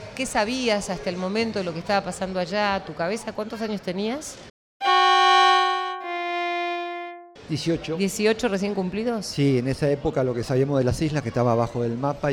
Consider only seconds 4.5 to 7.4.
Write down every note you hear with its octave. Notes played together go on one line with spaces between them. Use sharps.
F#4 G5
F4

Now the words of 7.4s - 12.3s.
18. ¿18 recién cumplidos? Sí, en esa época lo que sabíamos de las islas que estaba abajo del mapa